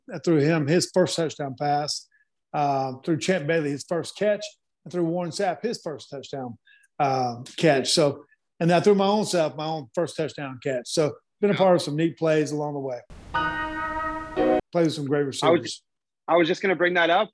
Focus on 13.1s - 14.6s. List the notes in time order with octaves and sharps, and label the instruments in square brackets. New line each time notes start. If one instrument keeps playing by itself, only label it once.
[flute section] D#4 [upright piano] A#5 D#6 F#6
[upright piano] B3 D#4 F#4 [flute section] C5 D#5 F#5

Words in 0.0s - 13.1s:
I threw him his first touchdown pass. Um, threw Champ Bailey his first catch, and threw Warren Sapp his first touchdown um, catch. So, and I threw my own self my own first touchdown catch. So, been a part of some neat plays along the way.